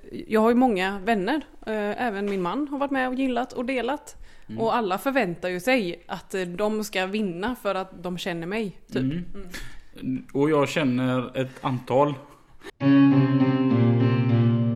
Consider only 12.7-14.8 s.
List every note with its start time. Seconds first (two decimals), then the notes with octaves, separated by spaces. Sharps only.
12.81 C#3 C#4
13.11 C3 C4
13.40 C3 C4
13.70 A#2 A#3
14.00 C3 C4
14.29 A#2 A#3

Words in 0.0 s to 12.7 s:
jag har ju många vänner. Eh, även min man har varit med och gillat och delat. Mm. Och alla förväntar ju sig att eh, de ska vinna för att de känner mig. Typ. Mm. Och jag känner ett antal